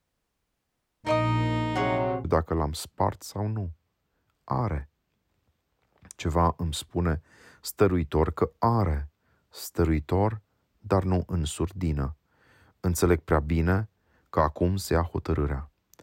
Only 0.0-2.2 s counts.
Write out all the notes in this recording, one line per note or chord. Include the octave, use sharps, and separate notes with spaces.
A#1 D#4 A#4 D#5 D#6
C3 F#3 G#4 C#5 F#5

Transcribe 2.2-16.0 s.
dacă l-am spart sau nu? Are. Ceva îmi spune stăruitor că are. Stăruitor, dar nu în surdină. Înțeleg prea bine că acum se ia hotărârea.